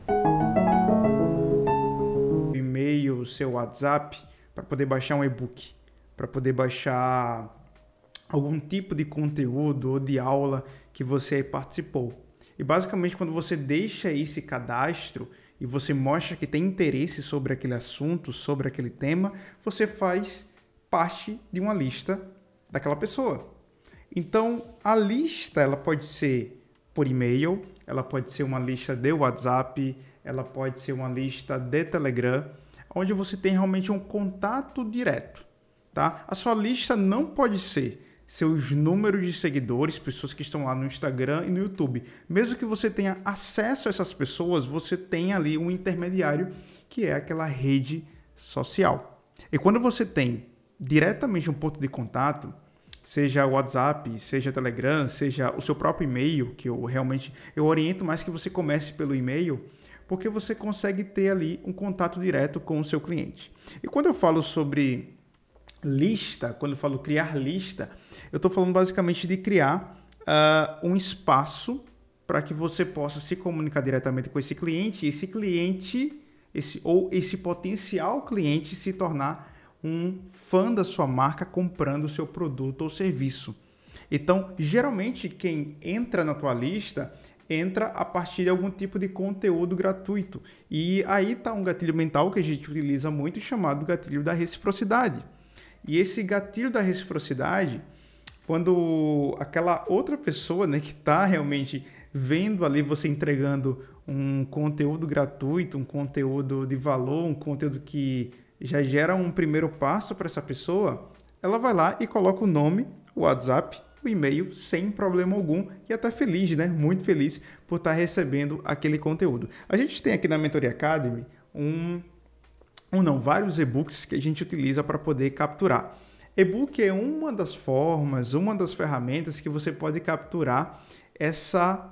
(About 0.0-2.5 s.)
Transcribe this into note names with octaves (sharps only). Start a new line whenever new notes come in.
G#3 F#5
D#3 G#5
A2 F#5
F#3 E5
G#5
A2 F#5
A3 D#5
C#3 E5
E3
C#3
G#3
C#3 A5
G#3
G#3
C#3
D#3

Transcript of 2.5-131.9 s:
e-mail, seu WhatsApp para poder baixar um e-book para poder baixar algum tipo de conteúdo ou de aula que você participou. E basicamente, quando você deixa esse cadastro e você mostra que tem interesse sobre aquele assunto, sobre aquele tema, você faz parte de uma lista daquela pessoa. Então, a lista ela pode ser por e-mail, ela pode ser uma lista de WhatsApp, ela pode ser uma lista de Telegram, onde você tem realmente um contato direto. Tá? A sua lista não pode ser seus números de seguidores, pessoas que estão lá no Instagram e no YouTube. Mesmo que você tenha acesso a essas pessoas, você tem ali um intermediário que é aquela rede social. E quando você tem diretamente um ponto de contato, seja WhatsApp, seja Telegram, seja o seu próprio e-mail, que eu realmente eu oriento mais que você comece pelo e-mail, porque você consegue ter ali um contato direto com o seu cliente. E quando eu falo sobre lista, quando eu falo criar lista, eu estou falando basicamente de criar uh, um espaço para que você possa se comunicar diretamente com esse cliente, e esse cliente, esse, ou esse potencial cliente se tornar um fã da sua marca comprando o seu produto ou serviço. Então, geralmente quem entra na tua lista entra a partir de algum tipo de conteúdo gratuito. E aí está um gatilho mental que a gente utiliza muito chamado gatilho da reciprocidade. E esse gatilho da reciprocidade, quando aquela outra pessoa né, que está realmente vendo ali você entregando um conteúdo gratuito, um conteúdo de valor, um conteúdo que já gera um primeiro passo para essa pessoa, ela vai lá e coloca o nome, o WhatsApp, o e-mail sem problema algum e até feliz, né? Muito feliz por estar tá recebendo aquele conteúdo. A gente tem aqui na Mentoria Academy um um não, vários e-books que a gente utiliza para poder capturar. E-book é uma das formas, uma das ferramentas que você pode capturar essa,